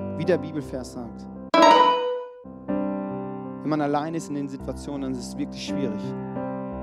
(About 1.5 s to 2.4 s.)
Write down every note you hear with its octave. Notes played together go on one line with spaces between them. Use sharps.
E4
A#5
B4